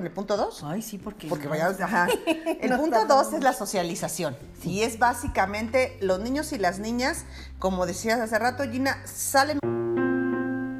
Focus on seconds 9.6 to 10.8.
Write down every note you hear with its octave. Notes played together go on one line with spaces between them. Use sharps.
A#2
C4
C4